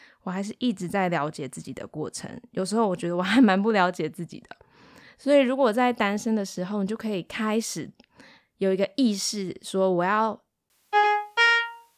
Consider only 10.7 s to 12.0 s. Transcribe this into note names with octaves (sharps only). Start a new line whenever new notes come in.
G#4
A#4